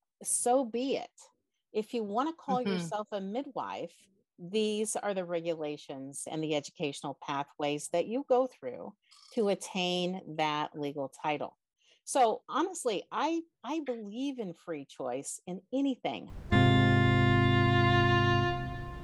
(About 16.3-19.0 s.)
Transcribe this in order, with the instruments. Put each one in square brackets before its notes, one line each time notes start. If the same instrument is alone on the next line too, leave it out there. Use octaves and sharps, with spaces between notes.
[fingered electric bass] G#2 C3 [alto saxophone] F4